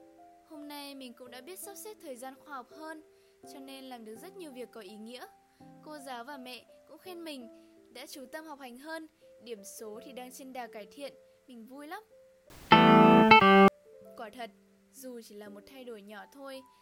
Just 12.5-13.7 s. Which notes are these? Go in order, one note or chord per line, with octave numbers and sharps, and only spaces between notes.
E3 G3 A3 B3 A4
A4
G3 G4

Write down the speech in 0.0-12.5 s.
Hôm nay mình cũng đã biết sắp xếp thời gian khoa học hơn cho nên làm được rất nhiều việc có ý nghĩa. Cô giáo và mẹ cũng khen mình đã chú tâm học hành hơn, điểm số thì đang trên đà cải thiện, mình vui lắm.